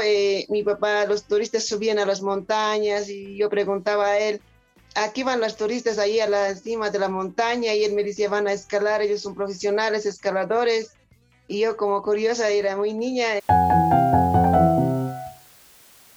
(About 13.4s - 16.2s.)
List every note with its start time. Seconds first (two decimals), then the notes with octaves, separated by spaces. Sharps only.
13.49 F2 F#5 G#5
13.70 E3 F#5 G#5
13.91 C3 F5 G5
14.13 F2 F#5 G#5
14.34 F2 F#5
14.44 G5
14.53 E3 E5 F#5
14.78 C3